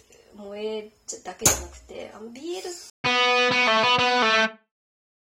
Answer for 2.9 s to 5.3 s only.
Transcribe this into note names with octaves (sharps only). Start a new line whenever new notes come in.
B3
B3
A3
B3
B3
A3